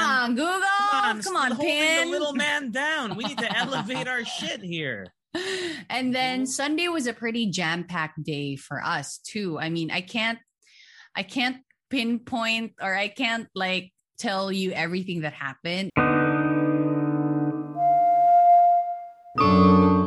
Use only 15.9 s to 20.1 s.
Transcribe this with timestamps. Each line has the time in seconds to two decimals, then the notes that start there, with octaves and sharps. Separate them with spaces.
15.97 D3 B3 D#4
17.76 F5
19.38 F#2 D4 A4 C#6 D#6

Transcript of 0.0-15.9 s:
Come on, Google. Come on, holding Pin. the little man down. We need to elevate our shit here. and then Sunday was a pretty jam-packed day for us too. I mean, I can't I can't pinpoint or I can't like tell you everything that happened.